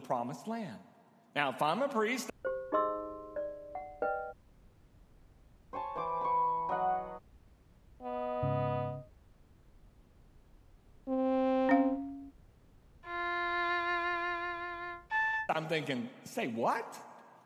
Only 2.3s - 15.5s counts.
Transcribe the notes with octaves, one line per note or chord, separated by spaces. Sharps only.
G4 C5
D#4 G4 G#4 D#5 C6 E6
D5
F#5
B4 D5 D#5 G5
C5 C#5 G#5 A5
E3 C5 D6
B5 C#6
F#3 D#5 F#5
B3 D#5
G#2 C#3
C4
C#4 F5
F4
A5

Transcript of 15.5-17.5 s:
I'm thinking, say what?